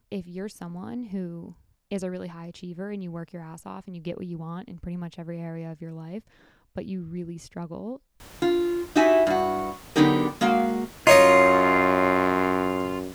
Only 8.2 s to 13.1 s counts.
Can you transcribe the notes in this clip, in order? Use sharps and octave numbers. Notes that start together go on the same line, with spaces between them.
F4
D#4 E4 F#4 G4 E5 G#5
G2 F#4
D3 F#3 B3 D#4 G4 A#4
G#3 A#3 F#4 F5
F#2 D#4 F4 C#5 D#5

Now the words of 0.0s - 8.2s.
If you're someone who is a really high achiever and you work your ass off and you get what you want in pretty much every area of your life, but you really struggle